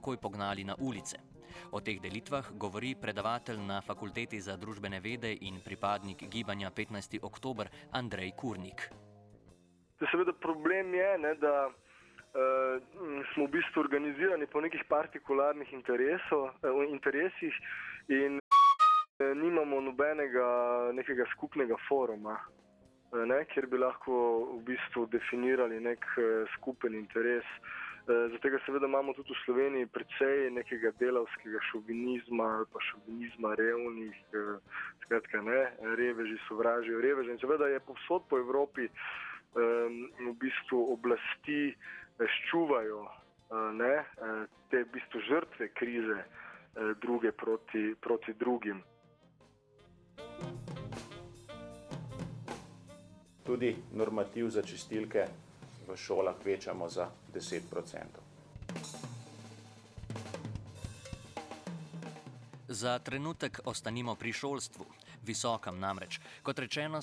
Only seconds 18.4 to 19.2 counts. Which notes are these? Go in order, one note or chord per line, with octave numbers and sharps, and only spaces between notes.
C#6
D#6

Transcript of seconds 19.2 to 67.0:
uh, nimamo nobenega nekega skupnega foruma, uh, ne, kjer bi lahko v bistvu definirali nek uh, skupen interes. Zato seveda imamo tudi v Sloveniji precej nekega delavskega šovinizma ali pa šovinizma revnih, skratka ne, reveži sovražijo reveže in seveda je povsod po Evropi uh, v bistvu oblasti eh, ščuvajo eh, ne, eh, te v bistvu žrtve krize druge proti, proti drugim. Tudi normativ za čistilke v šolah večamo za 10 odstotkov. Za trenutek ostanimo pri šolstvu. Visokem namreč. Kot rečeno,